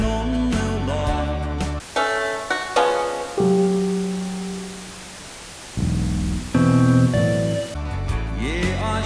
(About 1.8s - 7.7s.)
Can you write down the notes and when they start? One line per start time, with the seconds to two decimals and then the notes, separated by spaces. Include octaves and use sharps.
1.96 A3 C#4
2.50 F#4
2.76 F3 G#3 B3 C#4
3.37 F#3 G4
5.77 E1 B1
6.55 E2 B2 E3 C4
7.14 A2 E3 F#3 D5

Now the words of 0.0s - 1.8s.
onnu la